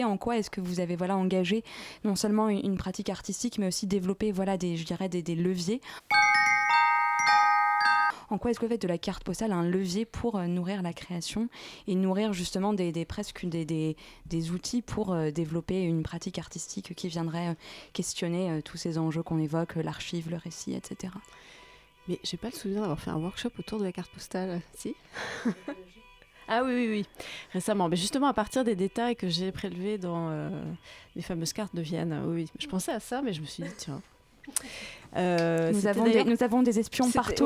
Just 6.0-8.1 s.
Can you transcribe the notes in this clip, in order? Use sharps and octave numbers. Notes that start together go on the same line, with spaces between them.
G#5 D#6 G6 C#7
C7
A#6
C7
A#5 D#6 G6
C7
G#5 D#6 G6 A#6
G#6
A#5 D#6 G6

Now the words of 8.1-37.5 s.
En quoi est-ce que vous faites de la carte postale un levier pour nourrir la création et nourrir justement des, des presque des, des, des outils pour euh, développer une pratique artistique qui viendrait euh, questionner euh, tous ces enjeux qu'on évoque, l'archive, le récit, etc. Mais j'ai pas le souvenir d'avoir fait un workshop autour de la carte postale, si? Ah oui, oui, oui, récemment. Mais justement, à partir des détails que j'ai prélevés dans les fameuses cartes de Vienne, oui, je pensais à ça, mais je me suis dit, tiens, euh, nous, avons des, nous avons des espions partout.